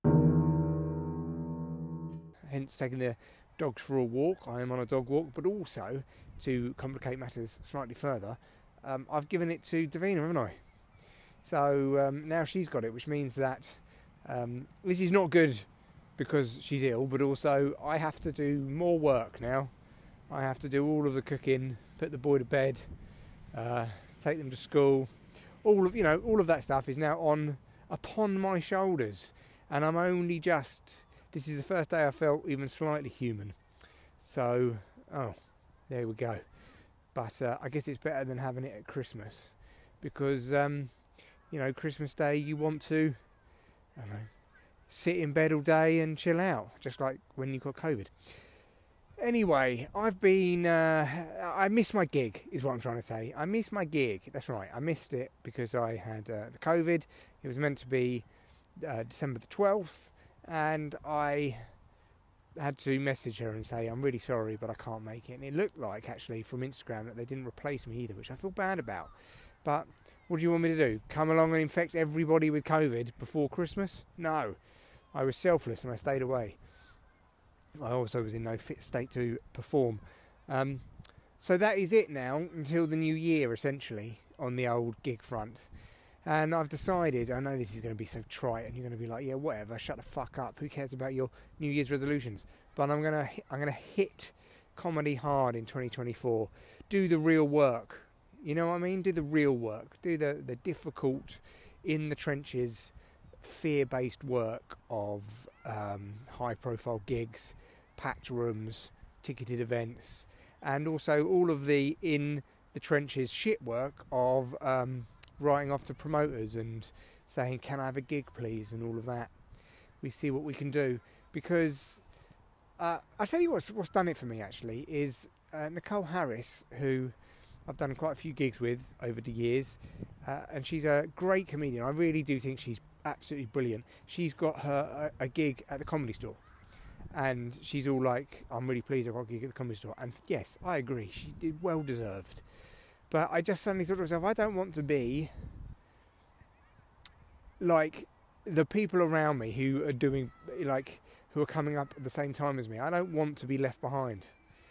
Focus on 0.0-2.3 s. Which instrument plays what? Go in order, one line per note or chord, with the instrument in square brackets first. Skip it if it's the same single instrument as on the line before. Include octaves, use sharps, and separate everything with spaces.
[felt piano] E2 D#3 E3